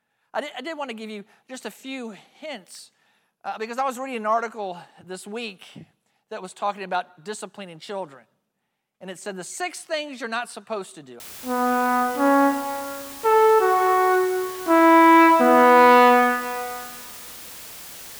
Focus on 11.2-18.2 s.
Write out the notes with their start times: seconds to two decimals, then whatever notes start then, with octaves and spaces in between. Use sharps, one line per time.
11.46 B3
12.17 C#4
13.25 A4
13.61 F#4
14.69 E4
15.41 B3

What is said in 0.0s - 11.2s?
I did, I did want to give you just a few hints uh, because I was reading an article this week that was talking about disciplining children. And it said the six things you're not supposed to do.